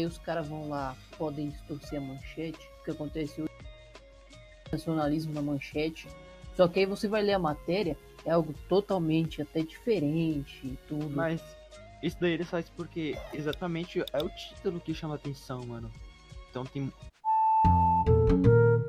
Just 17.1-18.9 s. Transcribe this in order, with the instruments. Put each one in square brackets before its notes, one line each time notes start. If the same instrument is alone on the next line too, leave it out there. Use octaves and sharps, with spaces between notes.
[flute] A5
[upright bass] F2
[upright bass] E2 A#2 [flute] A4
[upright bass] F#3 C#4
[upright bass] A#2 D#3 [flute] A#4